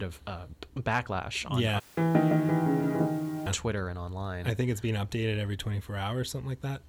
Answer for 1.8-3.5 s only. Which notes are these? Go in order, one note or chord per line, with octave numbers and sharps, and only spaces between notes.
E3
D#3
D#3
E3
C#3
C#3
E3
D#3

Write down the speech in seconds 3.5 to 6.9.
on Twitter and online. I think it's being updated every 24 hours, something like that.